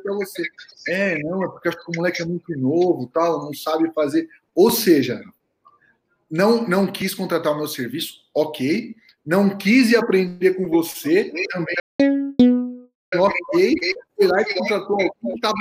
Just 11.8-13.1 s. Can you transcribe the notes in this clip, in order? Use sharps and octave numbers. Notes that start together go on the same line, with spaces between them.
C#4
B3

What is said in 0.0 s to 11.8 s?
para você. É, não, é porque acho que o moleque é muito novo, tal, não sabe fazer. Ou seja, não, não quis contratar o meu serviço, ok. Não quis aprender com você, também